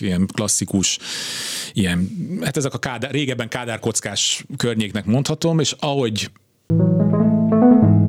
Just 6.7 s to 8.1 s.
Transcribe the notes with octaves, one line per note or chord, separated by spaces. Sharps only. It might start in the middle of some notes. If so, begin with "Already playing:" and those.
Already playing: A2 E3
F#3
G#3
G#3
A3
A3
B3
A3
G#2 E3 G#3